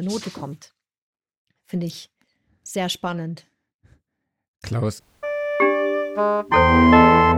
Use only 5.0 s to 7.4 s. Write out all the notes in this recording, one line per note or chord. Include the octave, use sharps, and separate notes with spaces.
D5
D4 G4
G#3
E2 E4 A4 C5 G5 C6
A4 D#5